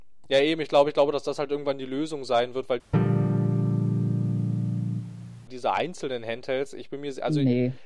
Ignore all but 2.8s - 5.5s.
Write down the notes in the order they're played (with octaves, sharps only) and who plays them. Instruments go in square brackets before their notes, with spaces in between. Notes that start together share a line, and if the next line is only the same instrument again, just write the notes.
[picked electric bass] A#2 D3 F3 G3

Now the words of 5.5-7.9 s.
diese einzelnen Handhelds, ich bin mir, also nee.